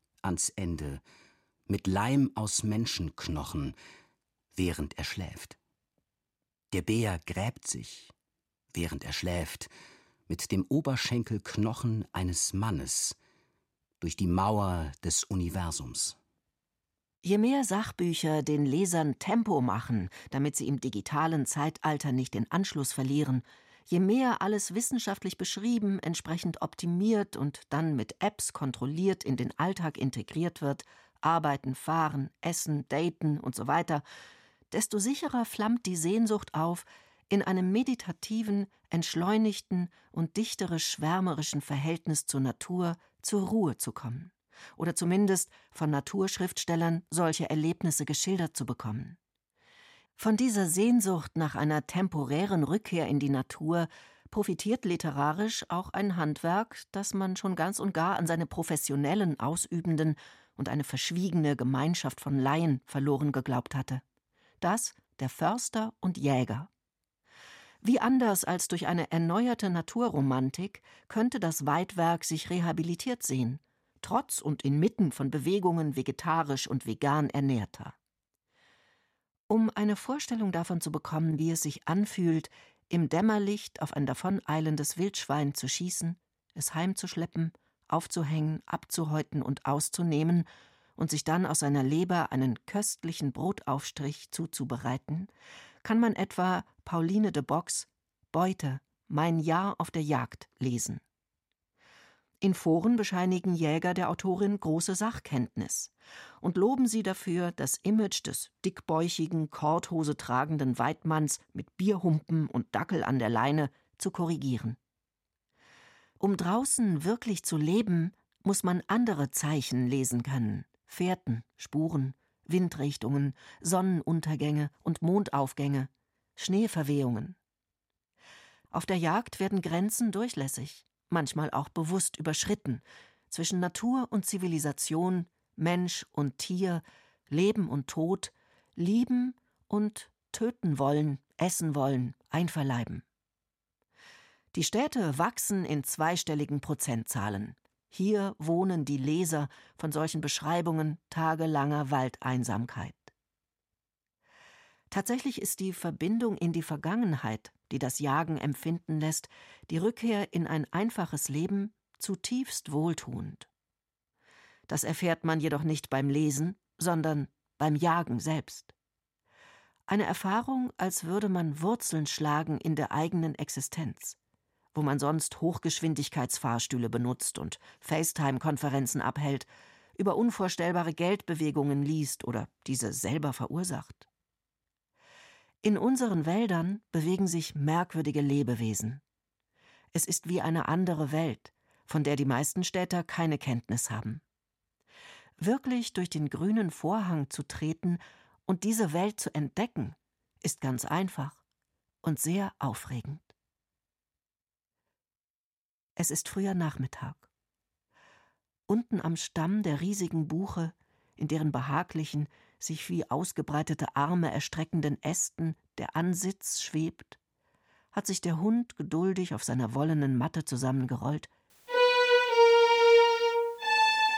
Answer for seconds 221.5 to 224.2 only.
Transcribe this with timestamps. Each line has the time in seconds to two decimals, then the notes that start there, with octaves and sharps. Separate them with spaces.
221.72 B4
222.33 A#4
223.64 A5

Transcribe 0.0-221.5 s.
ans Ende, mit Leim aus Menschenknochen, während er schläft. Der Bär gräbt sich, während er schläft, mit dem Oberschenkelknochen eines Mannes durch die Mauer des Universums. Je mehr Sachbücher den Lesern Tempo machen, damit sie im digitalen Zeitalter nicht den Anschluss verlieren, je mehr alles wissenschaftlich beschrieben, entsprechend optimiert und dann mit Apps kontrolliert in den Alltag integriert wird, arbeiten, fahren, essen, daten und so weiter, desto sicherer flammt die Sehnsucht auf, in einem meditativen, entschleunigten und dichterisch schwärmerischen Verhältnis zur Natur zur Ruhe zu kommen oder zumindest von Naturschriftstellern solche Erlebnisse geschildert zu bekommen. Von dieser Sehnsucht nach einer temporären Rückkehr in die Natur profitiert literarisch auch ein Handwerk, das man schon ganz und gar an seine professionellen Ausübenden und eine verschwiegene Gemeinschaft von Laien verloren geglaubt hatte. Das der Förster und Jäger. Wie anders als durch eine erneuerte Naturromantik könnte das Weitwerk sich rehabilitiert sehen– trotz und inmitten von Bewegungen vegetarisch und vegan ernährter. Um eine Vorstellung davon zu bekommen, wie es sich anfühlt, im Dämmerlicht auf ein davoneilendes Wildschwein zu schießen, es heimzuschleppen, aufzuhängen, abzuhäuten und auszunehmen und sich dann aus seiner Leber einen köstlichen Brotaufstrich zuzubereiten, kann man etwa Pauline de Box Beute, mein Jahr auf der Jagd lesen. In Foren bescheinigen Jäger der Autorin große Sachkenntnis und loben sie dafür, das Image des dickbäuchigen, Korthose tragenden Weidmanns mit Bierhumpen und Dackel an der Leine zu korrigieren. Um draußen wirklich zu leben, muss man andere Zeichen lesen können: Fährten, Spuren, Windrichtungen, Sonnenuntergänge und Mondaufgänge, Schneeverwehungen. Auf der Jagd werden Grenzen durchlässig manchmal auch bewusst überschritten, zwischen Natur und Zivilisation, Mensch und Tier, Leben und Tod, lieben und töten wollen, essen wollen, einverleiben. Die Städte wachsen in zweistelligen Prozentzahlen. Hier wohnen die Leser von solchen Beschreibungen tagelanger Waldeinsamkeit. Tatsächlich ist die Verbindung in die Vergangenheit die das Jagen empfinden lässt, die Rückkehr in ein einfaches Leben zutiefst wohltuend. Das erfährt man jedoch nicht beim Lesen, sondern beim Jagen selbst. Eine Erfahrung, als würde man Wurzeln schlagen in der eigenen Existenz, wo man sonst Hochgeschwindigkeitsfahrstühle benutzt und FaceTime-Konferenzen abhält, über unvorstellbare Geldbewegungen liest oder diese selber verursacht. In unseren Wäldern bewegen sich merkwürdige Lebewesen. Es ist wie eine andere Welt, von der die meisten Städter keine Kenntnis haben. Wirklich durch den grünen Vorhang zu treten und diese Welt zu entdecken, ist ganz einfach und sehr aufregend. Es ist früher Nachmittag. Unten am Stamm der riesigen Buche, in deren behaglichen, sich wie ausgebreitete Arme erstreckenden Ästen der Ansitz schwebt, hat sich der Hund geduldig auf seiner wollenen Matte zusammengerollt,